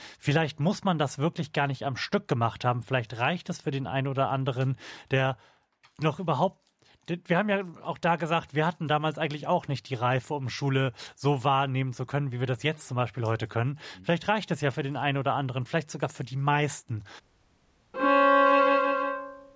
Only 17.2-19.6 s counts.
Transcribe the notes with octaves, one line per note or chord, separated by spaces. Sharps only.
C#4 C5